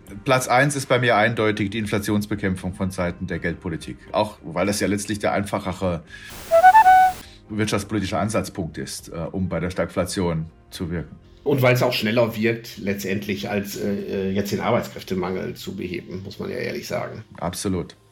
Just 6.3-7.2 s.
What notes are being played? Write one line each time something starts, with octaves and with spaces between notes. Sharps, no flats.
E5
F#5
A5
F#5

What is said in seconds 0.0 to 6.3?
Platz eins ist bei mir eindeutig die Inflationsbekämpfung von Seiten der Geldpolitik. Auch weil das ja letztlich der einfachere